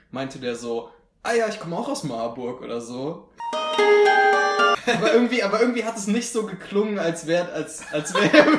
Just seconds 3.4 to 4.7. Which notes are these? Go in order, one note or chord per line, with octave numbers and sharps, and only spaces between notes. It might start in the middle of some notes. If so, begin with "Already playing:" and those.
Already playing: A#5
D#5
A#5
G#4 G#5
G#4 G5
D5
D5 F5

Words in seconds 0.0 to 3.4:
meinte der so, ah ja, ich komme auch aus Marburg oder so.